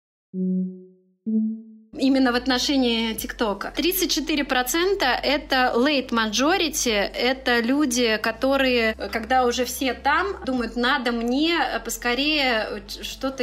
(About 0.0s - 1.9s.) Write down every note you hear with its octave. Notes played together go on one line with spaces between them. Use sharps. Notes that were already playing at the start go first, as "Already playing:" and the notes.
F#3
A3